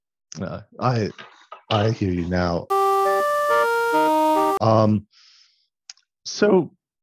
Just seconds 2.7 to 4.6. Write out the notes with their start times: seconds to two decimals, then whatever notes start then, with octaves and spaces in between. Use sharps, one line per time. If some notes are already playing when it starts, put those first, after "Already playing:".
Already playing: G4
3.05 D5
3.50 A#4
3.93 D#4
4.36 G4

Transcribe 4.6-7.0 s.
Um, so